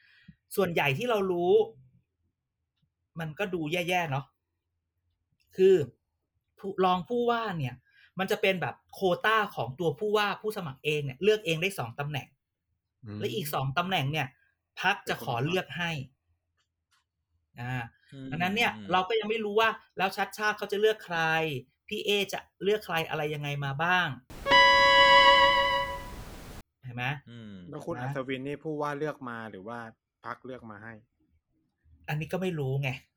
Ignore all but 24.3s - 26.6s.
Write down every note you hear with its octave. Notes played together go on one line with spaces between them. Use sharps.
C#5 B5